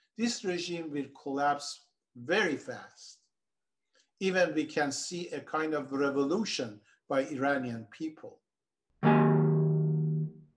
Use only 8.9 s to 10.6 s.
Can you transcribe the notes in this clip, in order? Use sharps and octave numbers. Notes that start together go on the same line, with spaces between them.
D#3 F#3 A#3 G4 G#5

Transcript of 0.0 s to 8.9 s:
this regime will collapse very fast even we can see a kind of revolution by Iranian people.